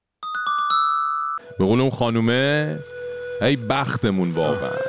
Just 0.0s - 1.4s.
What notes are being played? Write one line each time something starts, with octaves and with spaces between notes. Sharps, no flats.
D#6
F#6
D6
D6
E6